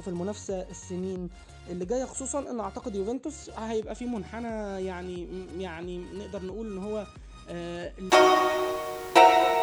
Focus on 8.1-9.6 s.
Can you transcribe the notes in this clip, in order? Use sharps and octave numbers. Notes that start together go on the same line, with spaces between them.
D#3 F#4 A#4 D#5
A#4 E5 F#5 A#5